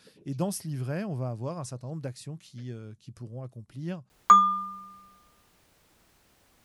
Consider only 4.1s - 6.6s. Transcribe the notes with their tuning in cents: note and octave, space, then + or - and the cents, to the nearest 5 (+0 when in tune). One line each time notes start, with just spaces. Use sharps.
D6 +45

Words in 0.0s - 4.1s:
Et dans ce livret, on va avoir un certain nombre d'actions qui, euh, qui pourront accomplir